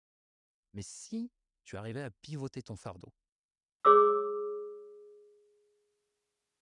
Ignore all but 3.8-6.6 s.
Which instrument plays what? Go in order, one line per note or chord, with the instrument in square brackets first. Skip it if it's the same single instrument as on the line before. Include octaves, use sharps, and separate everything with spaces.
[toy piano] G#4 C#5 D6 E6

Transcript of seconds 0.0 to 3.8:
Mais si tu arrivais à pivoter ton fardeau,